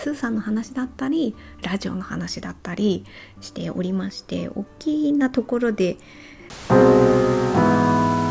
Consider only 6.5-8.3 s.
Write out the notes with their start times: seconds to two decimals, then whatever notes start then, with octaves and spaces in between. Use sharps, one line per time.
6.70 C2 B2 G#3 C4 C5
7.54 G#2 E3 B3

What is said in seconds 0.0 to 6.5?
スーさんの話だったりラジオの話だったりしておりまして大きなところで